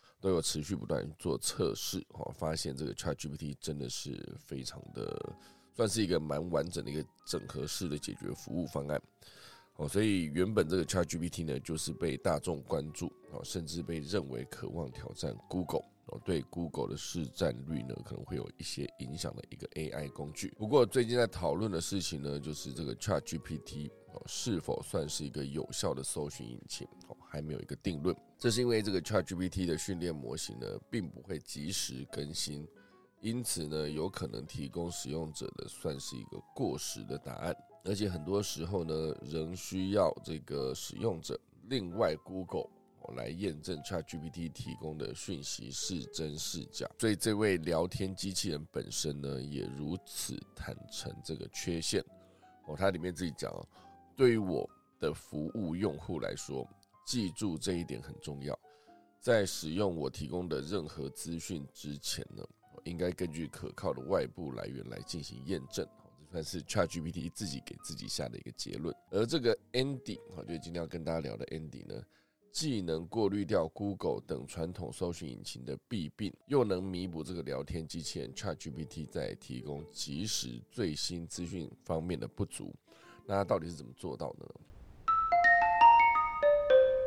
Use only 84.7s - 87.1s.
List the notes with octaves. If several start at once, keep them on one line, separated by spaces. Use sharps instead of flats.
E6
F5
A#6
A5
A#5
C#7
D#6
D5
C5